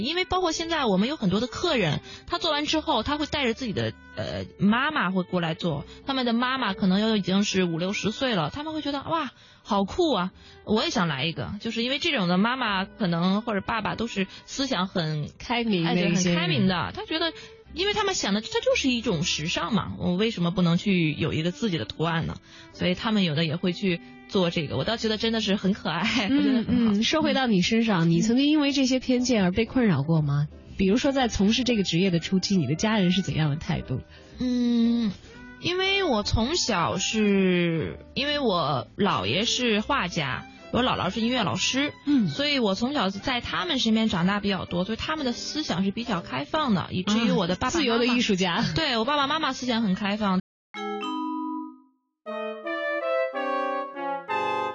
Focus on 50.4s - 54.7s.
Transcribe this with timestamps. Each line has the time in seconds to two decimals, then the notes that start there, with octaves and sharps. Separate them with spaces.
50.74 G#3 E4 G#4 G5
51.01 C4 D#4 B5
52.27 A3 D#5
52.65 E4 D5
53.01 C5 E5
53.34 C4 D4 G4 C#5
53.95 F3 C#4
54.29 G2 B2 G#4 C5 A5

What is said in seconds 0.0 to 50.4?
因为包括现在我们有很多的客人，他做完之后，他会带着自己的呃妈妈会过来做，他们的妈妈可能又已经是五六十岁了，他们会觉得哇，好酷啊！我也想来一个，就是因为这种的妈妈可能或者爸爸都是思想很开明、很开明的，他觉得。因为他们想的，这就是一种时尚嘛，我为什么不能去有一个自己的图案呢？所以他们有的也会去做这个，我倒觉得真的是很可爱，我觉得很好。说回到你身上，你曾经因为这些偏见而被困扰过吗？比如说在从事这个职业的初期，你的家人是怎样的态度？嗯，因为我从小是因为我姥爷是画家。我姥姥是音乐老师，嗯，所以我从小在他们身边长大比较多，所以他们的思想是比较开放的，以至于我的爸爸自由的艺术家，对我爸爸妈妈思想很开放。